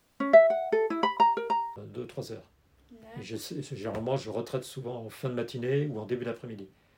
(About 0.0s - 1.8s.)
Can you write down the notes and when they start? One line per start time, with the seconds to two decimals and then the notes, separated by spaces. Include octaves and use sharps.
0.20 C#4
0.33 E5
0.50 F#5
0.72 A4
0.90 E4
1.03 B5
1.20 A#5
1.37 A#4
1.50 A#5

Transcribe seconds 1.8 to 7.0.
2-3 heures. Et je sais- généralement, je retraite souvent en fin de matinée ou en début d'après-midi.